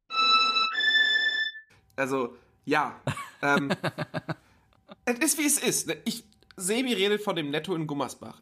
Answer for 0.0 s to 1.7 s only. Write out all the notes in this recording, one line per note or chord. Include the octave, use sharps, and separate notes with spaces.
E6
A6